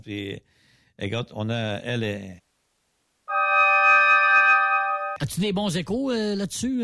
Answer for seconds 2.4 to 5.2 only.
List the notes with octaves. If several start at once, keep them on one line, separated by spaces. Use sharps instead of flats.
D5 G5 D#6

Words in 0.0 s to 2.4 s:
Puis, écoute, on a, elle est.